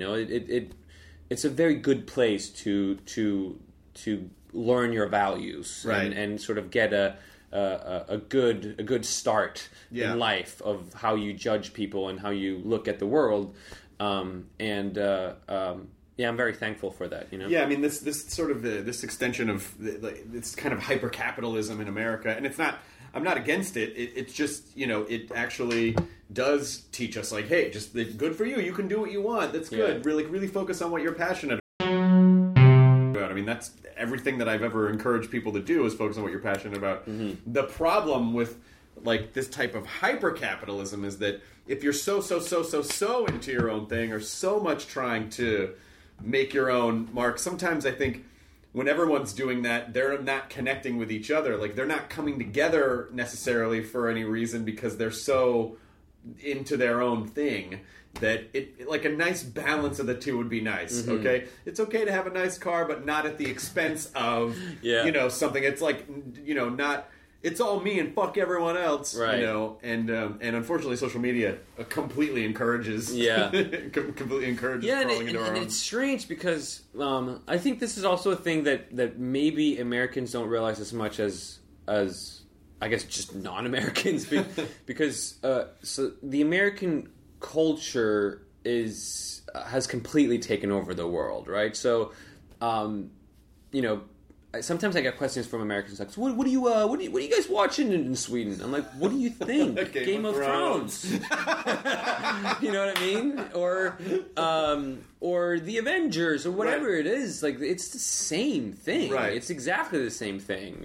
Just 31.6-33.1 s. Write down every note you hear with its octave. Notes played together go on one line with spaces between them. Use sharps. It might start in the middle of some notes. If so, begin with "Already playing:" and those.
F#3
C3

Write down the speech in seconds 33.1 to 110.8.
about. I mean, that's everything that I've ever encouraged people to do is focus on what you're passionate about. Mm-hmm. The problem with like this type of hyper capitalism is that if you're so so so so so into your own thing or so much trying to make your own mark sometimes i think when everyone's doing that they're not connecting with each other like they're not coming together necessarily for any reason because they're so into their own thing that it like a nice balance of the two would be nice Mm-hmm. okay it's okay to have a nice car but not at the expense of Yeah. you know something it's like you know not it's all me and fuck everyone else Right. you know and um, and unfortunately social media completely encourages Yeah. com- completely encourages Yeah, and, it, into our and it's strange because um, I think this is also a thing that, that maybe Americans don't realize as much as as I guess just non-Americans be- because uh, so the American culture is uh, has completely taken over the world, right? So, um, you know. I- Sometimes I get questions from Americans like, so what, what do you, uh, what do you, what are you guys watching in, in Sweden? I'm like, what do you think? Game of of, Thrones. Thrones. you know what I mean? Or um, or the Avengers or whatever Right. it is. Like it's the same thing. Right. It's exactly the same thing.